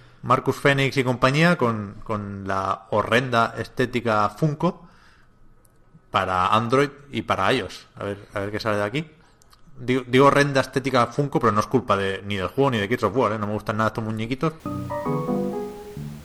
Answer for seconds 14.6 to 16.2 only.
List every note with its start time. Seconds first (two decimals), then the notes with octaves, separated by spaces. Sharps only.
14.65 F#2 B2 D4 D#6
14.90 D5 A#5 B5
15.05 D3 E3 B3 G#4 C#6 D#6
15.28 G3 B3 F4
15.53 G#4
15.97 D2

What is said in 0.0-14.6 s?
Marcus Phoenix y compañía con, con la horrenda estética Funko para Android y para iOS. A ver, a ver qué sale de aquí. Digo, digo horrenda estética Funko, pero no es culpa de, ni del juego ni de Kids of War, ¿eh? No me gustan nada estos muñequitos,